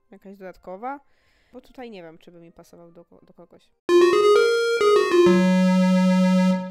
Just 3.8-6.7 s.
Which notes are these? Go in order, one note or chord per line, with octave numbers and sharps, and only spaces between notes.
F4
F#4
G#4
G#4
A#4
G#4
F#4
F4
F#3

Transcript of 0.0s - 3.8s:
Jakaś dodatkowa? Bo tutaj nie wiem, czy by mi pasował do, do kogoś.